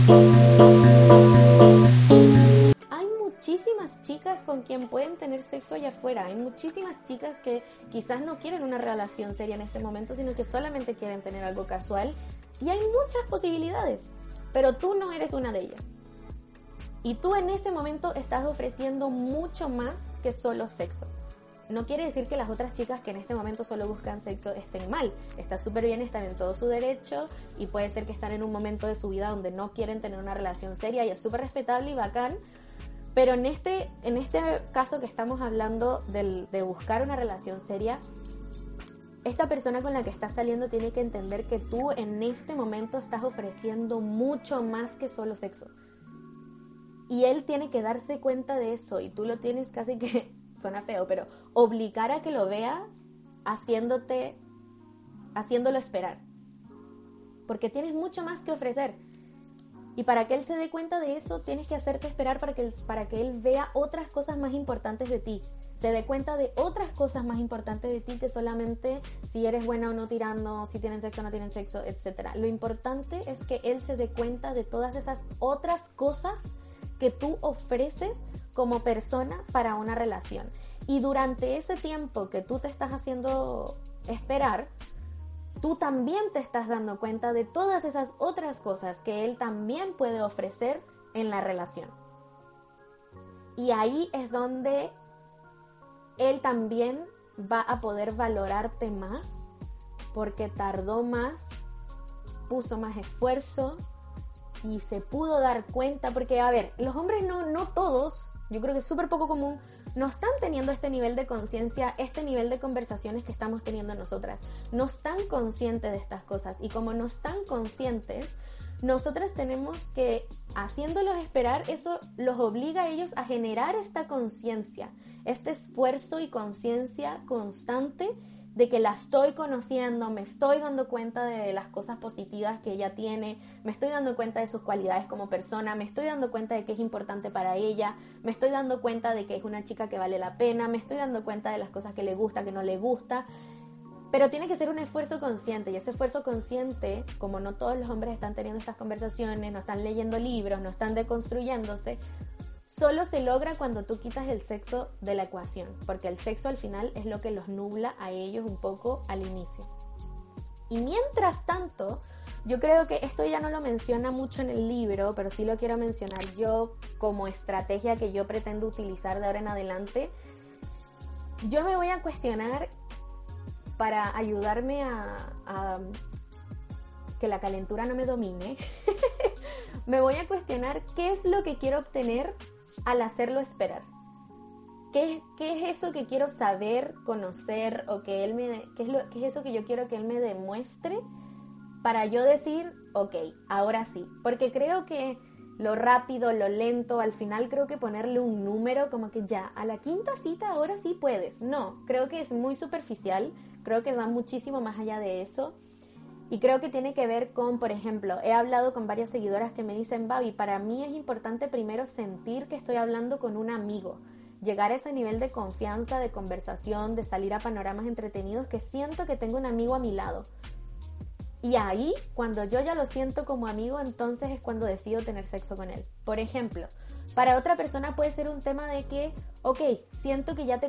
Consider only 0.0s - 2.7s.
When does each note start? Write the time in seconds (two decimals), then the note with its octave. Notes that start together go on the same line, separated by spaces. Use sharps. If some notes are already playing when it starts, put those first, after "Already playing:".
Already playing: B2
0.08 A3 F4 B4 D5
0.33 B2
0.59 A3 F4 B4 D5
0.84 B2
1.10 A3 F4 B4 D5
1.34 B2
1.59 A3 F4 B4 D5
1.84 B2
2.10 A3 C#4 G#4
2.35 B2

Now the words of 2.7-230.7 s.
hay muchísimas chicas con quien pueden tener sexo allá afuera. Hay muchísimas chicas que quizás no quieren una relación seria en este momento, sino que solamente quieren tener algo casual. Y hay muchas posibilidades, pero tú no eres una de ellas. Y tú en ese momento estás ofreciendo mucho más que solo sexo. No quiere decir que las otras chicas que en este momento solo buscan sexo estén mal. Está súper bien, están en todo su derecho y puede ser que están en un momento de su vida donde no quieren tener una relación seria y es súper respetable y bacán. Pero en este, en este caso que estamos hablando de buscar una relación seria, esta persona con la que estás saliendo tiene que entender que tú en este momento estás ofreciendo mucho más que solo sexo. Y él tiene que darse cuenta de eso y tú lo tienes casi que suena feo, pero obligar a que lo vea haciéndote, haciéndolo esperar. Porque tienes mucho más que ofrecer. Y para que él se dé cuenta de eso, tienes que hacerte esperar para que, él, para que él vea otras cosas más importantes de ti. Se dé cuenta de otras cosas más importantes de ti que solamente si eres buena o no tirando, si tienen sexo o no tienen sexo, etc. Lo importante es que él se dé cuenta de todas esas otras cosas que tú ofreces como persona para una relación. Y durante ese tiempo que tú te estás haciendo esperar, tú también te estás dando cuenta de todas esas otras cosas que él también puede ofrecer en la relación. Y ahí es donde él también va a poder valorarte más porque tardó más, puso más esfuerzo, y se pudo dar cuenta, porque a ver, los hombres no, no todos, yo creo que es súper poco común, no están teniendo este nivel de conciencia, este nivel de conversaciones que estamos teniendo nosotras. No están conscientes de estas cosas y como no están conscientes, nosotras tenemos que, haciéndolos esperar, eso los obliga a ellos a generar esta conciencia, este esfuerzo y conciencia constante de que la estoy conociendo, me estoy dando cuenta de las cosas positivas que ella tiene, me estoy dando cuenta de sus cualidades como persona, me estoy dando cuenta de que es importante para ella, me estoy dando cuenta de que es una chica que vale la pena, me estoy dando cuenta de las cosas que le gusta, que no le gusta. Pero tiene que ser un esfuerzo consciente y ese esfuerzo consciente, como no todos los hombres están teniendo estas conversaciones, no están leyendo libros, no están deconstruyéndose, solo se logra cuando tú quitas el sexo de la ecuación, porque el sexo al final es lo que los nubla a ellos un poco al inicio. Y mientras tanto, yo creo que esto ya no lo menciona mucho en el libro, pero sí lo quiero mencionar yo como estrategia que yo pretendo utilizar de ahora en adelante. Yo me voy a cuestionar para ayudarme a, a que la calentura no me domine. me voy a cuestionar qué es lo que quiero obtener al hacerlo esperar. ¿Qué, ¿Qué, es eso que quiero saber, conocer o que él me... Qué es, lo, qué es eso que yo quiero que él me demuestre para yo decir, ok, ahora sí? Porque creo que lo rápido, lo lento, al final creo que ponerle un número como que ya, a la quinta cita ahora sí puedes. No, creo que es muy superficial, creo que va muchísimo más allá de eso. Y creo que tiene que ver con, por ejemplo, he hablado con varias seguidoras que me dicen, Babi, para mí es importante primero sentir que estoy hablando con un amigo, llegar a ese nivel de confianza, de conversación, de salir a panoramas entretenidos, que siento que tengo un amigo a mi lado. Y ahí, cuando yo ya lo siento como amigo, entonces es cuando decido tener sexo con él. Por ejemplo, para otra persona puede ser un tema de que, ok, siento que ya te